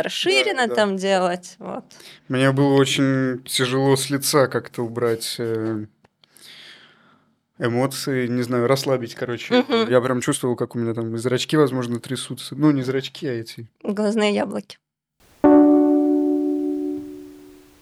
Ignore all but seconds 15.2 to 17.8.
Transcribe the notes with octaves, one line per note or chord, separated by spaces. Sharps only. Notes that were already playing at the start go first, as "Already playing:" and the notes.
D4 F#4